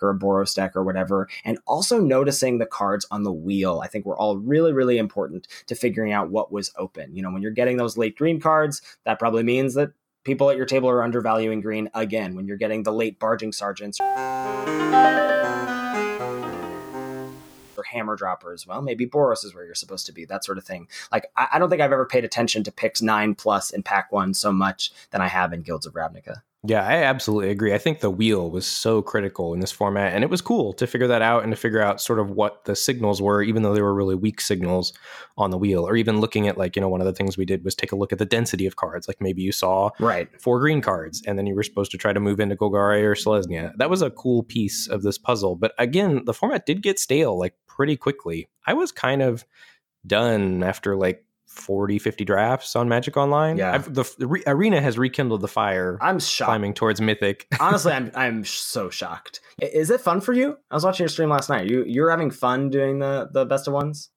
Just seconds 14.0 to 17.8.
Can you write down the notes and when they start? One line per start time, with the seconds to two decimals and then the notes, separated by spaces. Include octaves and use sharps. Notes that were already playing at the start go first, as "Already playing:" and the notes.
Already playing: G4
14.16 C3
14.42 G#3
14.66 D#3 D#4
14.79 F4
14.92 C4 G4
15.04 D#5
15.17 C4 D5
15.29 D5
15.43 B2
15.67 B3
15.92 G#3
16.18 B2
16.42 F2 D#4
16.53 D4
16.63 D#4
16.68 C3
16.93 C3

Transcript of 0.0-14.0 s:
or a boros deck or whatever and also noticing the cards on the wheel i think were all really really important to figuring out what was open. You know when you're getting those late green cards that probably means that people at your table are undervaluing green again when you're getting the late barging sergeants